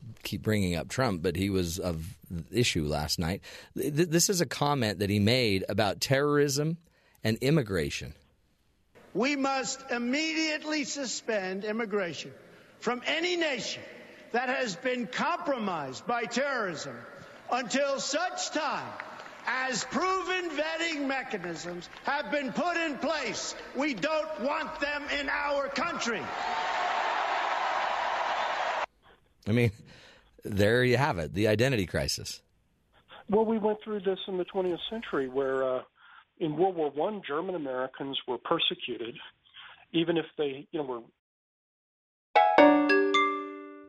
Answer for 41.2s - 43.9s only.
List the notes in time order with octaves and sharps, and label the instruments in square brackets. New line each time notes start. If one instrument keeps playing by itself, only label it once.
[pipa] E5 F#5 G#5
[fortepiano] D4 [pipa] C#5 F#5 A#5 [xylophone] G#6
[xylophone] G4 G#6
D6 C7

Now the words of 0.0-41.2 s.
keep bringing up Trump, but he was of issue last night. This is a comment that he made about terrorism and immigration. We must immediately suspend immigration from any nation that has been compromised by terrorism until such time as proven vetting mechanisms have been put in place. We don't want them in our country. I mean, there you have it, the identity crisis. Well, we went through this in the 20th century where uh, in World War One, German Americans were persecuted, even if they, you know, were